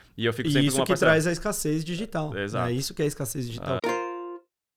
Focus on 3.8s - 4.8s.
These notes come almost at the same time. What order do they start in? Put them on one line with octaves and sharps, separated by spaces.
A#4 F4 C5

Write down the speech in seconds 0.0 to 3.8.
E eu fico E sempre isso com uma que parcela. traz a escassez digital. Exato. É isso que é a escassez digital É.